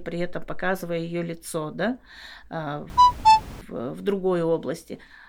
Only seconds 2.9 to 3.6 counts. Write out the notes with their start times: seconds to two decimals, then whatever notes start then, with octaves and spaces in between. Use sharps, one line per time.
2.98 B5
3.25 A5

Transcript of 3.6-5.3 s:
в, в другой области.